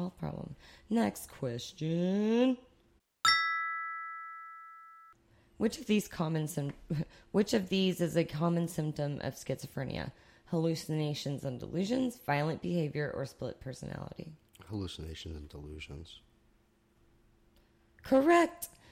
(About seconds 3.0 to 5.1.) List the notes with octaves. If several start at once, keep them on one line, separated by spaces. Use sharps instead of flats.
E6 G#6 B6